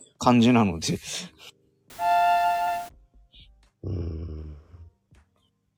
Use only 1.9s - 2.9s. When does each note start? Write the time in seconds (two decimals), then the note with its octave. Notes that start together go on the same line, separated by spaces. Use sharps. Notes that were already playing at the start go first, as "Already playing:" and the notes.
2.01 F5 A5